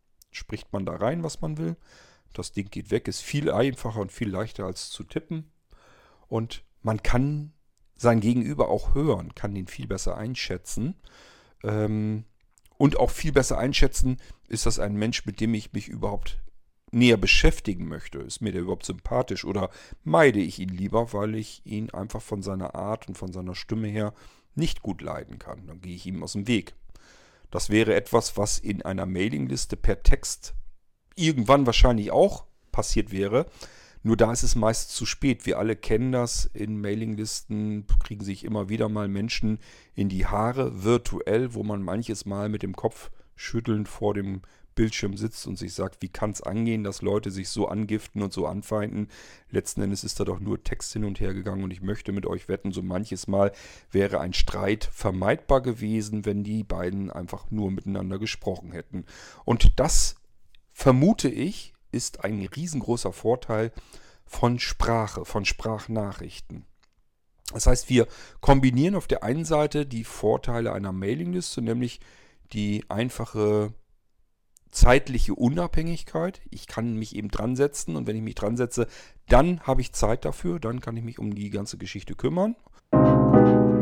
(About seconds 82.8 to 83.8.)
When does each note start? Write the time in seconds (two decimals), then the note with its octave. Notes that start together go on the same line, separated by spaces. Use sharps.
82.93 C#2 B2 G#3 C4 D#4
83.33 B2 G#3 B3 D#4 G4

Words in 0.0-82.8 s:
Spricht man da rein, was man will. Das Ding geht weg, ist viel einfacher und viel leichter als zu tippen. Und man kann sein Gegenüber auch hören, kann den viel besser einschätzen. Ähm, und auch viel besser einschätzen, ist das ein Mensch, mit dem ich mich überhaupt näher beschäftigen möchte. Ist mir der überhaupt sympathisch oder meide ich ihn lieber, weil ich ihn einfach von seiner Art und von seiner Stimme her nicht gut leiden kann. Dann gehe ich ihm aus dem Weg. Das wäre etwas, was in einer Mailingliste per Text irgendwann wahrscheinlich auch passiert wäre. Nur da ist es meist zu spät. Wir alle kennen das. In Mailinglisten kriegen sich immer wieder mal Menschen in die Haare virtuell, wo man manches Mal mit dem Kopf schüttelnd vor dem Bildschirm sitzt und sich sagt, wie kann es angehen, dass Leute sich so angiften und so anfeinden. Letzten Endes ist da doch nur Text hin und her gegangen und ich möchte mit euch wetten, so manches Mal wäre ein Streit vermeidbar gewesen, wenn die beiden einfach nur miteinander gesprochen hätten. Und das vermute ich, ist ein riesengroßer Vorteil von Sprache, von Sprachnachrichten. Das heißt, wir kombinieren auf der einen Seite die Vorteile einer Mailingliste, nämlich die einfache zeitliche Unabhängigkeit. Ich kann mich eben dran setzen und wenn ich mich dran setze, dann habe ich Zeit dafür, dann kann ich mich um die ganze Geschichte kümmern,